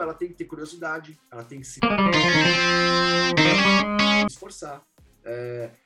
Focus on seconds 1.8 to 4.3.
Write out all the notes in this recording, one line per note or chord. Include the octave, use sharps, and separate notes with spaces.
A#3
G#3
G3
F3
D#3 F4
F3 C#4
D#3
F3 C4
F3
D#3 C4
F3
G3
C#4
G3
G#3
C#4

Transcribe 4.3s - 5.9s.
esforçar. É,